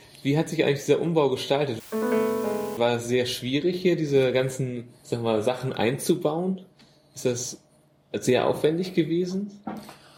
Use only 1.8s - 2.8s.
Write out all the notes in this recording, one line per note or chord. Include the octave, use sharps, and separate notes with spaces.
A3
B3
A3
G#3